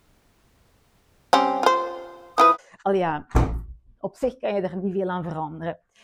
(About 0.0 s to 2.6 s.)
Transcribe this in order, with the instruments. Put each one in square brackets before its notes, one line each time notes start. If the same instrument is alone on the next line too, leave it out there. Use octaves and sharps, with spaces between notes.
[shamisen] G3 C4 C#4
F4 C5
[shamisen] F3 E4 B4 [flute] D#6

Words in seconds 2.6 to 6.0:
al ja, op zich kan je er niet veel aan veranderen.